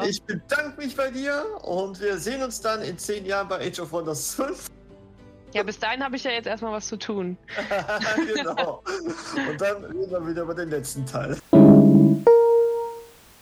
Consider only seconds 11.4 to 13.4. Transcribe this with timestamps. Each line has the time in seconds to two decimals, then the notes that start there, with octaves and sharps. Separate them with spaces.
11.53 D3 G3 G#3 C#4 D#4 E4
12.27 A#4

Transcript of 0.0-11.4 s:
ich bedanke mich bei dir und wir sehen uns dann in zehn Jahren bei Age of Wonders 5. Ja, bis dahin habe ich ja jetzt erstmal was zu tun. genau. Und dann reden wir wieder über den letzten Teil.